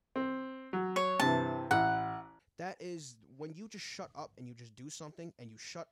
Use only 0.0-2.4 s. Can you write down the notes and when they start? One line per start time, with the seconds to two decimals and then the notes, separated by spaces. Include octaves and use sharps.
0.16 C4
0.73 F#3
0.96 C#5
1.20 G2 C3 E3 A5
1.71 A1 E4 F#5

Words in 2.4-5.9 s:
that is when you just shut up and you just do something and you shut